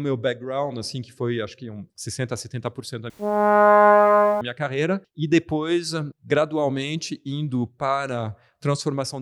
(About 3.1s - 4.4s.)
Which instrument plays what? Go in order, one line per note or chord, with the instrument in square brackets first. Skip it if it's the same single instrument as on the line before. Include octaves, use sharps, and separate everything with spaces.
[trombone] G#3